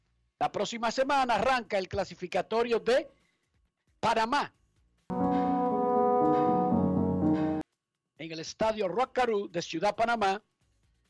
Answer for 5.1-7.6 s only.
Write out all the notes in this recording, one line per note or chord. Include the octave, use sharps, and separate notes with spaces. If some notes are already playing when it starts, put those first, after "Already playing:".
Already playing: F#3 B3
C#4
B4
G#3 B3
G#3
D#3
F#3
F#2 C#4
F#2
D#3 G#3